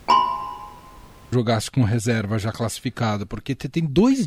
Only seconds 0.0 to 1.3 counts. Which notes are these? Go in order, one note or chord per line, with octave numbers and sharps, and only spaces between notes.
G#5 B5 C6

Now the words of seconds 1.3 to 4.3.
jogasse com reserva já classificado, porque tem dois